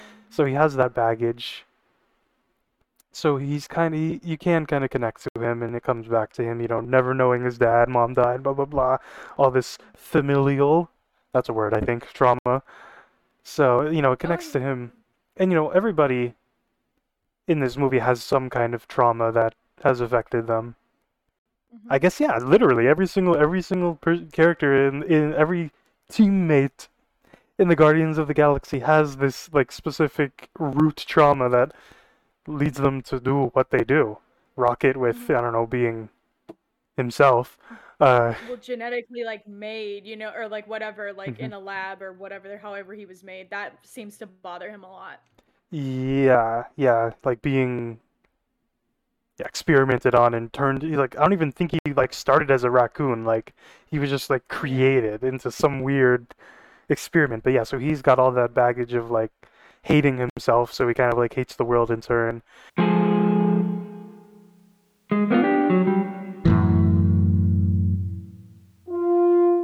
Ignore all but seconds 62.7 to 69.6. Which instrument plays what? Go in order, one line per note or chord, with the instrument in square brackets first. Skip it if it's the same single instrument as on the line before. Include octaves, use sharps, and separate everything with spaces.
[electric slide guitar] F3 G#3 G#4 A4
G#3
A#3 B3 E4 F4
D4 G4
F#3
G3
[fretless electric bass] F#2 A2 E3
[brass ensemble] F4